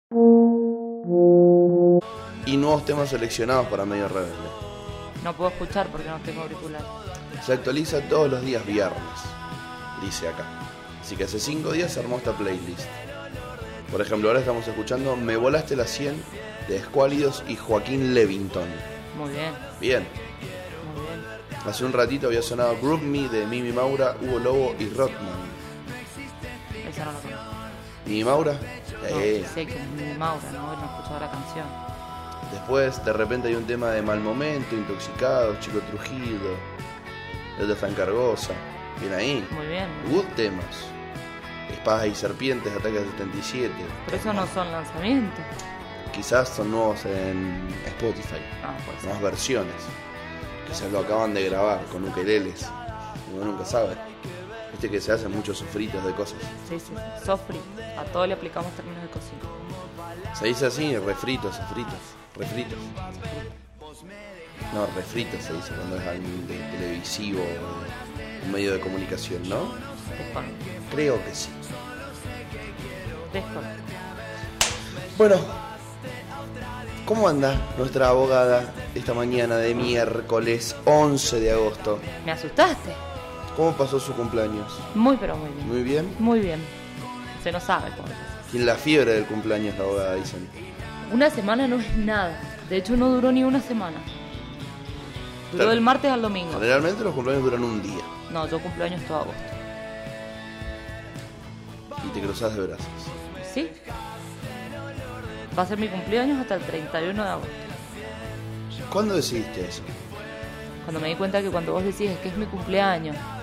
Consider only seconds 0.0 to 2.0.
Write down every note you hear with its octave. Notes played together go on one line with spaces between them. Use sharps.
A#3
F3
F3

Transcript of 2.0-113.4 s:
y nuevos temas seleccionados para Medio Rebelde. No puedo escuchar porque no tengo auriculares. Se actualiza todos los días viernes, dice acá. Así que hace cinco días se armó esta playlist. Por ejemplo, ahora estamos escuchando Me volaste la 100 de Escuálidos y Joaquín Levington. Muy bien, Bien, muy bien. hace un ratito había sonado Group Me de Mimi Maura, Hugo Lobo y Rockman. Esa no la conozco. Mimi Maura, No, eh, sé que es mi Maura, no, no he escuchado la canción. Después, de repente, hay un tema de Mal Momento, Intoxicados, Chico Trujillo, el de Frank Argosa. Bien ahí. Muy bien. Good temas. Espadas y Serpientes, Ataque del 77. Pero eso no son lanzamientos. Quizás son nuevos en Spotify. Ah, pues Nuevas versiones. Quizás lo acaban de grabar con ukeleles. Uno nunca sabe. Viste que se hacen muchos sofritos de cosas. sí, sí. Sofri. A todo le aplicamos términos de cocina. Se dice así, refritos, sofritos, refritos. No, refritos se dice cuando es algo de televisivo, de- un medio de comunicación, ¿no? Desconozco. Creo que sí. Desconozco. Bueno, ¿cómo anda nuestra abogada esta mañana de miércoles 11 de agosto? ¿Me asustaste? ¿Cómo pasó su cumpleaños? Muy, pero muy bien. ¿Muy bien? Muy bien. Se no sabe cómo. Sin la fiebre del cumpleaños, la abogada, dicen. Una semana no es nada. De hecho, no duró ni una semana. Duró Claro. del martes al domingo. Generalmente los cumpleaños duran un día No, yo cumplo años todo agosto. y te cruzas de brazos. ¿Sí? Va a ser mi cumpleaños hasta el 31 de agosto. ¿Cuándo decidiste eso? Cuando me di cuenta que cuando vos decís que es mi cumpleaños,